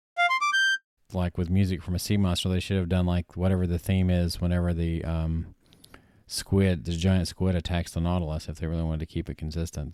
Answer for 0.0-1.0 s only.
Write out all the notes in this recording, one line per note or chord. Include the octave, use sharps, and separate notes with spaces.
F5
C6
D6
G6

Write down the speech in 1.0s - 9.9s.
like with music from a sea monster, they should have done like whatever the theme is whenever the um, squid, the giant squid attacks the Nautilus if they really wanted to keep it consistent.